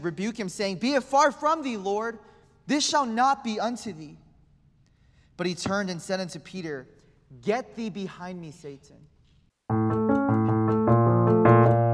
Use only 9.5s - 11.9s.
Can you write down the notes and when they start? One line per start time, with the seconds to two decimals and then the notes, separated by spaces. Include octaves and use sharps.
9.70 A2
9.90 A3
10.09 C#4
10.28 A2
10.48 A2
10.68 A3
10.87 A#2
11.06 F3
11.27 A3
11.45 A#2
11.66 A#2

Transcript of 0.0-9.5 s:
rebuke him, saying, Be it far from thee, Lord, this shall not be unto thee. But he turned and said unto Peter, Get thee behind me, Satan.